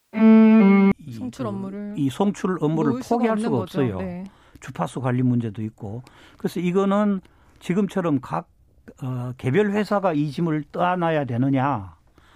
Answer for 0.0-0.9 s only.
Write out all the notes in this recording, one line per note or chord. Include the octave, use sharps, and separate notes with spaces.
A3
G3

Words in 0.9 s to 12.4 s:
이 송출 그, 업무를 이 송출 업무를 포기할 수가 거죠. 없어요. 네. 주파수 관리 문제도 있고 그래서 이거는 지금처럼 각 어, 개별 회사가 이 짐을 떠안아야 되느냐